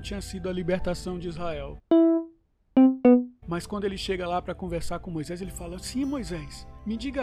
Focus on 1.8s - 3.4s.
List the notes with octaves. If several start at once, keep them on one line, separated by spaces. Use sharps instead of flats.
E4
C4
B3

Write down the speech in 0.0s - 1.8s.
tinha sido a libertação de Israel.